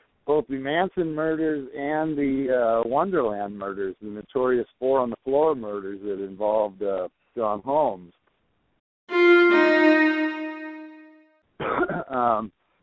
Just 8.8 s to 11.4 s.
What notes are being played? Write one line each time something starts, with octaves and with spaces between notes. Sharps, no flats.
F4
D#4